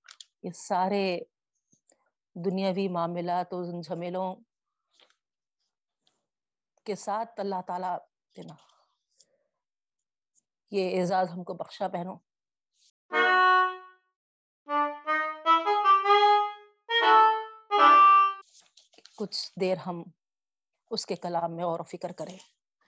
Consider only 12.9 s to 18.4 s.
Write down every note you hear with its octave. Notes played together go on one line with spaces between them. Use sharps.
A#3 D#4 F#4
D4
D#4
E4
G#4
G4
G#4
A#4
E4 F#4 A4
G#4
D4 E4 G4